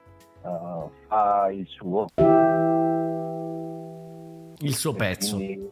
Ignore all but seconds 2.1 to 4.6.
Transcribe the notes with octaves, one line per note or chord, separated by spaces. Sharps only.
E3 G4 E5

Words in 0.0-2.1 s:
uh, fa il suo.